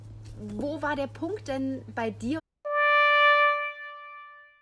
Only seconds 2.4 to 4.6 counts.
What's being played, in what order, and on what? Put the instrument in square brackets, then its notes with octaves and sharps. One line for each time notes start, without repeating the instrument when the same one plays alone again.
[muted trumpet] D5